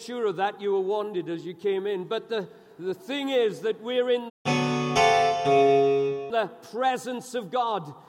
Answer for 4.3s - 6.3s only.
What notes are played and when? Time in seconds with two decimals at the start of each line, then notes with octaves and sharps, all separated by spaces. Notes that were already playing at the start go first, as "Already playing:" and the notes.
4.46 D3 F#3 B3
4.96 G4 A4 B4 C5 F5 F#5
5.45 C#3